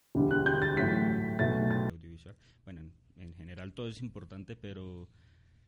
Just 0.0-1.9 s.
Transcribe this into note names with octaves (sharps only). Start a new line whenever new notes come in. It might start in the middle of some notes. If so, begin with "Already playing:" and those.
E1 D2 D3 G3
F#6
G6
A6
A1 A2 F#3 A3 B6
B1 B2 F#3 A3 A6
A6